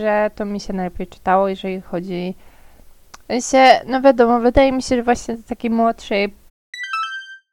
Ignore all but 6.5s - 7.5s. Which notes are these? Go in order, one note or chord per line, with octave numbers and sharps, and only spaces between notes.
B6
G6
E6
G6